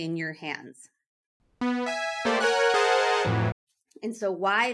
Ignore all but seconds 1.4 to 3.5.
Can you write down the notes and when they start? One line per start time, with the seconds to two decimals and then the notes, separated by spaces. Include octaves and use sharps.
1.61 B3
1.86 E5 G#5
2.25 A3 A#3 G4 A4 C5 D5
2.40 A#4 C#5 F#5 G#5 F#6
2.74 G#4 A#4 C5 D#5 F#5 A5
3.25 F2 A2 E3 F#3